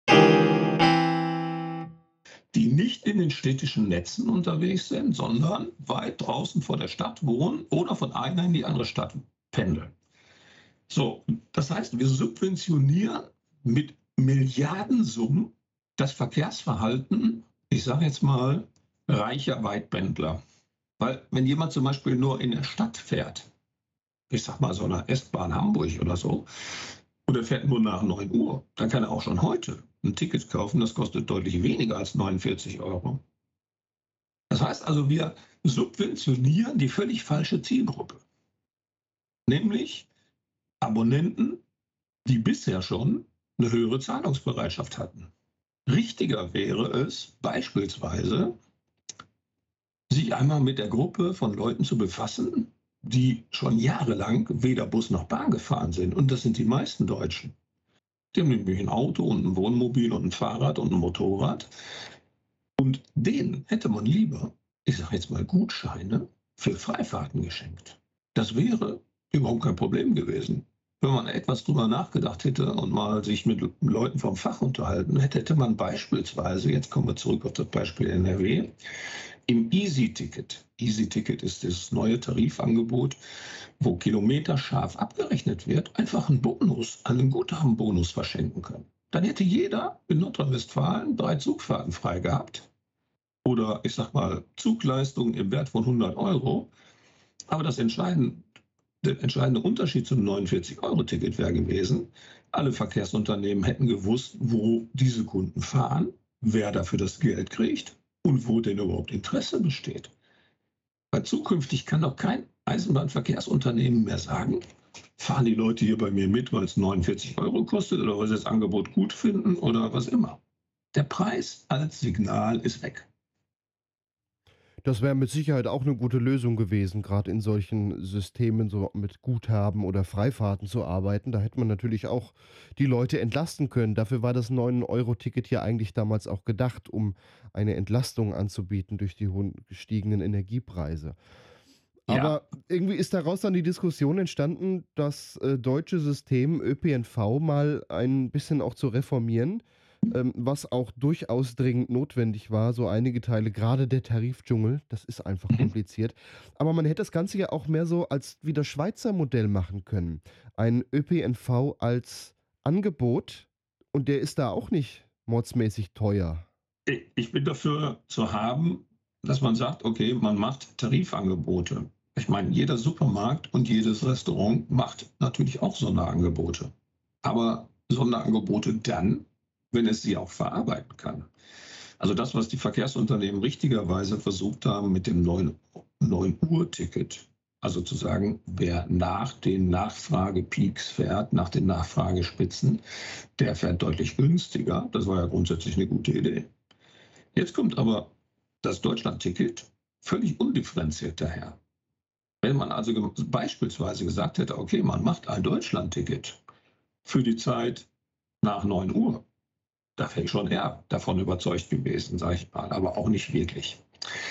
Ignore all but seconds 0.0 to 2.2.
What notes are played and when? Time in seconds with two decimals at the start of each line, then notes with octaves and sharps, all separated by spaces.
0.08 C#2 D#3 E3 G4 G#4 C5
0.80 E3 C4 E4